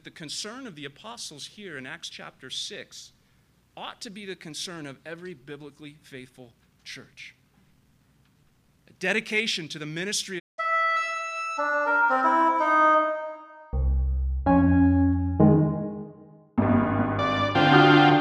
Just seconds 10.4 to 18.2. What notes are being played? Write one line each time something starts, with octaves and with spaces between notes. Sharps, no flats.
E5
E6
D4
A#4
C4
E4
D#4
C2
F2 C#4 G#5
D#3 G#3
G#1 G2
D5
D3 C4 F4 G5
F#4 D#6 F6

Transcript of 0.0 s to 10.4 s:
the concern of the apostles here in Acts chapter 6 ought to be the concern of every biblically faithful church. A dedication to the ministry